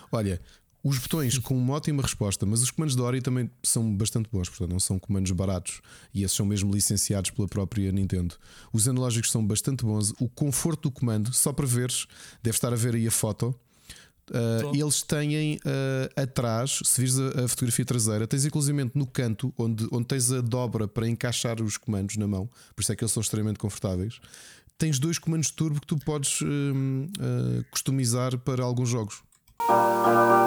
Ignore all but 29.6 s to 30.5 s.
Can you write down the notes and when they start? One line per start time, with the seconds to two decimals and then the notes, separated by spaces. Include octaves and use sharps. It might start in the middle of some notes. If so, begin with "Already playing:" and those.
Already playing: A#4
29.69 A#2 G3
30.04 A#2 G3
30.30 G4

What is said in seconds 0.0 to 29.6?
Olha, os botões com uma ótima resposta, mas os comandos da Ori também são bastante bons, portanto, não são comandos baratos e esses são mesmo licenciados pela própria Nintendo. Os analógicos são bastante bons. O conforto do comando, só para veres, deve estar a ver aí a foto. Uh, eles têm uh, atrás, se vires a, a, fotografia traseira, tens inclusivamente no canto onde, onde tens a dobra para encaixar os comandos na mão, por isso é que eles são extremamente confortáveis. Tens dois comandos turbo que tu podes uh, customizar para alguns jogos.